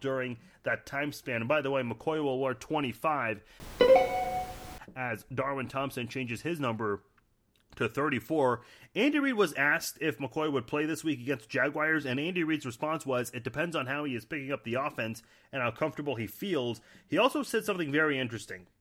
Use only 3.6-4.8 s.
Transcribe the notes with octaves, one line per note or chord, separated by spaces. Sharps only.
B4
C5
F#5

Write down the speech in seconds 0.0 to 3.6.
during that time span. And by the way, McCoy will wear 25